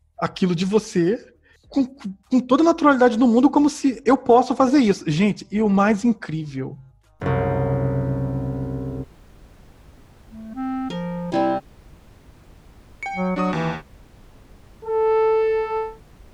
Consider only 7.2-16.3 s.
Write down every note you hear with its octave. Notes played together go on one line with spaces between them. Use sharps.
F#1 C2
A3
C4
F3 A#4
C3 G3 C4 E4
G5 C#7
F#3
F#3 D4 F#4 D#6
D#2 E3
A4